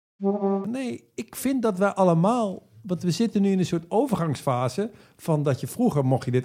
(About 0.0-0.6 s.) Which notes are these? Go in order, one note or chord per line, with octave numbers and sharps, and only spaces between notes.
G3
G#3
G3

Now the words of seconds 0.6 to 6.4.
Nee, ik vind dat wij allemaal... Want we zitten nu in een soort overgangsfase van dat je vroeger mocht je dit